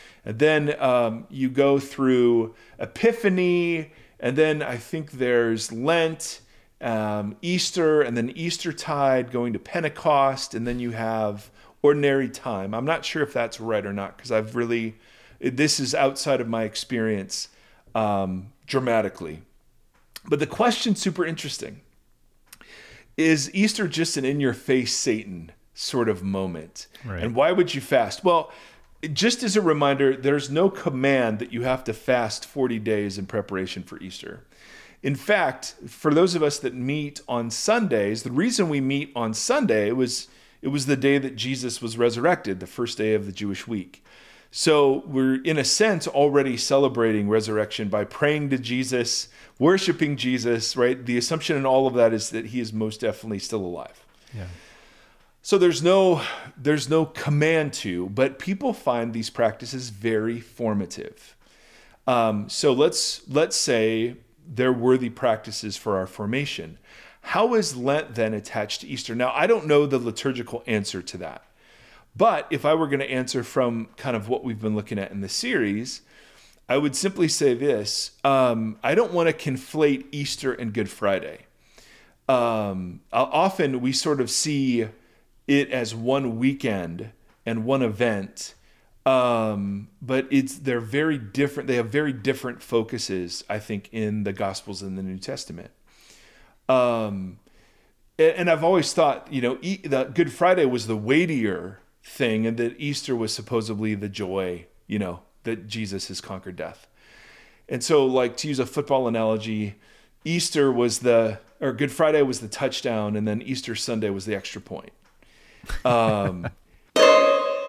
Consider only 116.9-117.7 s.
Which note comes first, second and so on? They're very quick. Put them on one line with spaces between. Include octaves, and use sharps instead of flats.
D#5 C#5 C5